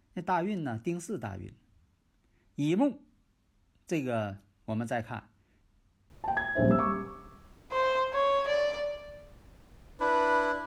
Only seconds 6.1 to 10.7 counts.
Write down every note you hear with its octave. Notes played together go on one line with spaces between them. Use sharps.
G5 A5
G#6
D#1 A#1 D4 C5 E5
G3 E6
C#6 D6
C5
C#5
D5
D4 E4 B4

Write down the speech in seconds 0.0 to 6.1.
那大运呢？丁巳大运。乙木，这个我们再看，